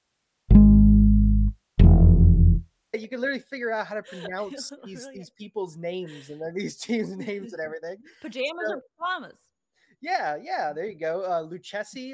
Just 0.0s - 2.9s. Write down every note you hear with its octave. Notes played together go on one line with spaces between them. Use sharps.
G#1 G#3
F1 E2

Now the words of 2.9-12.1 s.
you can literally figure out how to pronounce these these people's names and then these teams' names and everything. Pajamas so, or pajamas? Yeah, yeah, there you go. Uh, Lucchesi